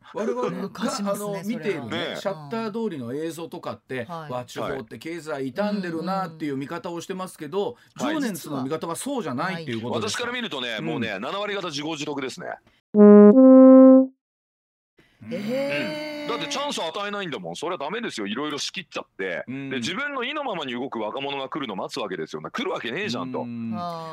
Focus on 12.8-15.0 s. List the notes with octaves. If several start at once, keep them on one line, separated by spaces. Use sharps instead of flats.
G#3
C4